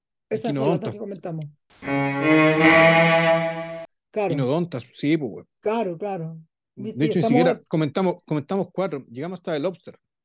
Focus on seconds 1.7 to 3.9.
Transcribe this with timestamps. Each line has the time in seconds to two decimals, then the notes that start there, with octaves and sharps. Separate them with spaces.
1.83 C#3
2.21 D#3
2.58 E3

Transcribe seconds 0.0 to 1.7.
Esas son las dos Quinodontas, que comentamos.